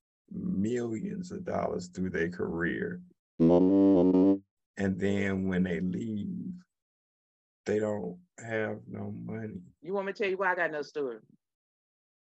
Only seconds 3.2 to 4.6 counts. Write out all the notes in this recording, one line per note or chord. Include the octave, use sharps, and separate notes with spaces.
E2
F2
F#2
G2
F2
F#2
F#2
G2